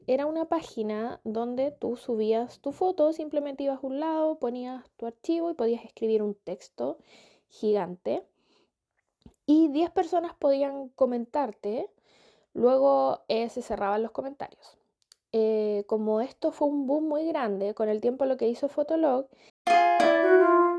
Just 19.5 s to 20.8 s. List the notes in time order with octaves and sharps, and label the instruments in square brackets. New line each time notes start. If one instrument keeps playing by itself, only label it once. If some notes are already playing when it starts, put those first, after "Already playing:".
[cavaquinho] F4 G#4
[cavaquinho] E4 [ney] D5
[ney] F#4
F4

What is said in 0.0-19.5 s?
Era una página donde tú subías tu foto, simplemente ibas a un lado, ponías tu archivo y podías escribir un texto gigante y 10 personas podían comentarte, luego eh, se cerraban los comentarios. Eh, como esto fue un boom muy grande, con el tiempo lo que hizo Fotolog